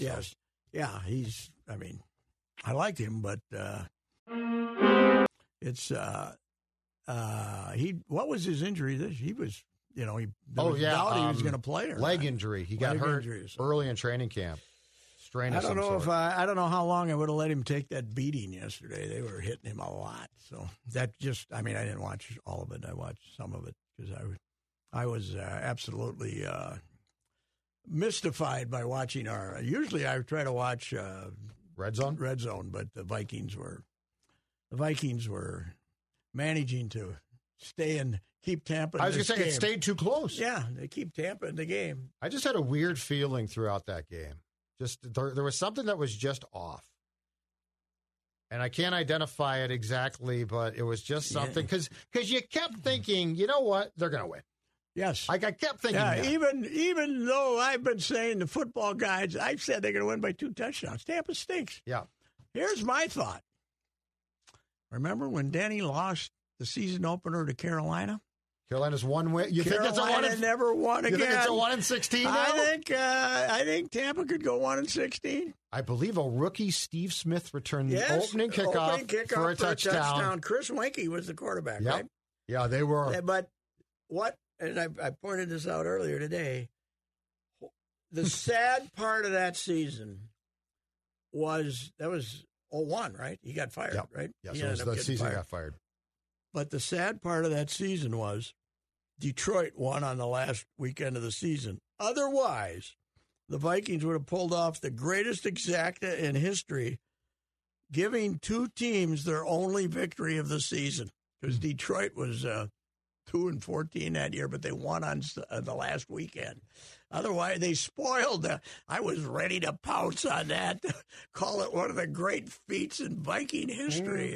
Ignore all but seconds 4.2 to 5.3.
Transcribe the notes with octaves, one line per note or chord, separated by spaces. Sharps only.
A#3
G#3 B3 C4 G4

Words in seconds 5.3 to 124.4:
it's uh, uh, he. What was his injury? This he was. You know, he. Oh was yeah, doubt he was um, going to play or leg not. injury. He got hurt injury, so- early in training camp. Strain I don't know sort. if I, I don't know how long I would have let him take that beating yesterday. They were hitting him a lot, so that just I mean I didn't watch all of it. I watched some of it because I I was uh, absolutely uh, mystified by watching our. Usually I try to watch uh, Red zone. Red Zone, but the Vikings were the Vikings were managing to stay and keep Tampa. in I was going to say it stayed too close. Yeah, they keep Tampa in the game. I just had a weird feeling throughout that game. Just there, there was something that was just off, and I can't identify it exactly, but it was just Yeah. something because because you kept thinking, you know what, they're going to win. Yes, Like I kept thinking, Yeah, that. even even though I've been saying the football guys, I've said they're going to win by two touchdowns. Tampa stinks. yeah, Here's my thought. Remember when Danny lost the season opener to Carolina? Carolina's one win. You think it's a one? Carolina In, never won you again. think it's a one in sixteen? Now? I think uh, I think Tampa could go one and sixteen. I believe a rookie Steve Smith returned the opening kickoff, opening kickoff for a touchdown. Chris Weinke was the quarterback, Yep. right? Yeah, they were. But what, and I, I pointed this out earlier today, the sad part of that season was that was 01, right? He got fired, Yep. right? Yeah, He so it was ended up the season fired. got fired. But the sad part of that season was Detroit won on the last weekend of the season. Otherwise, the Vikings would have pulled off the greatest exacta in history, giving two teams their only victory of the season. Because Detroit was uh, two and fourteen that year, but they won on uh, the last weekend. Otherwise, they spoiled. The, I was ready to pounce on that, call it one of the great feats in Viking history,